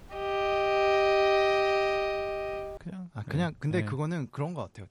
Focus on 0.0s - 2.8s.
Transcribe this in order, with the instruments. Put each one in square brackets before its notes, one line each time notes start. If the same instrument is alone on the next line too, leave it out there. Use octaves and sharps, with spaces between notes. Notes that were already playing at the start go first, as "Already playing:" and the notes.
[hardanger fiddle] G4 D#5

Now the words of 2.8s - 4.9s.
그냥 아 그냥 네. 근데 네. 그거는 그런 것 같아요.